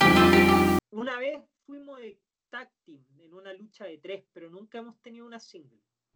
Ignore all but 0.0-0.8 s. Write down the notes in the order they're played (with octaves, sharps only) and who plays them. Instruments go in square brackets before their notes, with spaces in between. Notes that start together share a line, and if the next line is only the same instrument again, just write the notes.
[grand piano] F2 D3 G3 C4 D#4 [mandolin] G4
[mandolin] F4 A4
G4
G4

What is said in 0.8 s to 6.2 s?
Una vez fuimos de tag team en una lucha de tres, pero nunca hemos tenido una single.